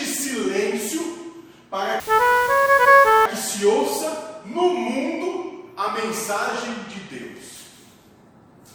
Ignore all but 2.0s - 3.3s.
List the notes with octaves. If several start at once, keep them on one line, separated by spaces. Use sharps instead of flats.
A4
B4
C#5
C#5
B4
C#5
A4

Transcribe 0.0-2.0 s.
silêncio para